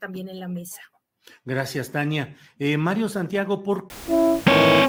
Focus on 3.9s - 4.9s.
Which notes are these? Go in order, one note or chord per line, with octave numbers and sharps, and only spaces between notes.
C#4 E4
A2 D#3 E3 C4 C#5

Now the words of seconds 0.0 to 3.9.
también en la mesa. Gracias, Tania. Eh, Mario Santiago, ¿por